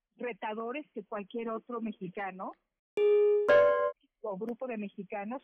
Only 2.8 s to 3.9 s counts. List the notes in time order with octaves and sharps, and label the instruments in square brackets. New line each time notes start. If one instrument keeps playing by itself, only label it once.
[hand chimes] G#4
[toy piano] B4 D5 G5 [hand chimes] C6